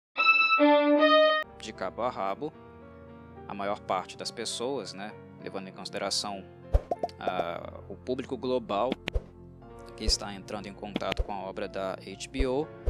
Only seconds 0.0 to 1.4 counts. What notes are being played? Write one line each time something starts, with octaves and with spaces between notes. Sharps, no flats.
E6
D4
D#5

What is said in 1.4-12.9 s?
de cabo a rabo, a maior parte das pessoas, né, levando em consideração uh, o público global que está entrando em contato com a obra da HBO